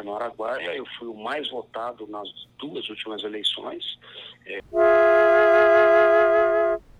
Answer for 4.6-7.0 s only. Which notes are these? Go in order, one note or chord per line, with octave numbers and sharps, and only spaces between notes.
F4 G#4 E5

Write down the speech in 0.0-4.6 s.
No Araguaia eu fui o mais votado nas duas últimas eleições,